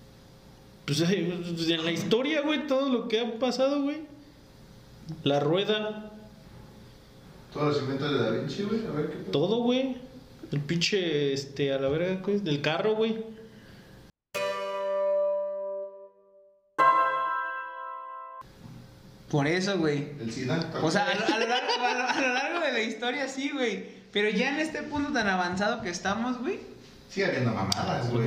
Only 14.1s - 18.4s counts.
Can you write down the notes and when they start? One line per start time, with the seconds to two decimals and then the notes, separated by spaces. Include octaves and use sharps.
14.35 G3 B4 D5
16.78 C5 E5 B5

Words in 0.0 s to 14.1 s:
Pues pues, en la historia, güey, todo lo que ha pasado, güey. La rueda, Todos los inventos de Da Vinci, güey. A ver qué todo, güey. El pinche, este, a la verga, güey, del carro, güey.